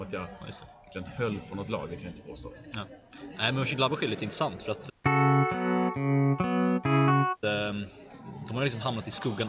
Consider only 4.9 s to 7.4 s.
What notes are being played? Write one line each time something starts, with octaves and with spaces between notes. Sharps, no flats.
C#3 F#4 A4
F#3 B3
C#3
F#3 B3
C#3 E4 G#4
F#4